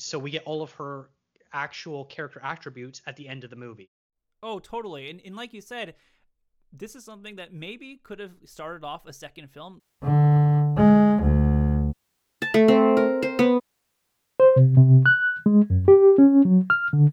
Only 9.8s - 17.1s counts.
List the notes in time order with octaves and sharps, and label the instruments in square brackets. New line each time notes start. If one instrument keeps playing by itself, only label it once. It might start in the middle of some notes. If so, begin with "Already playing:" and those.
[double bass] D3
G#3
D2
[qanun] A5
A3
C4
A#4
C5
B3
[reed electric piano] C5
C3
C3
F#6
G#3
F#2
G4
C#4
F#3
F6
D3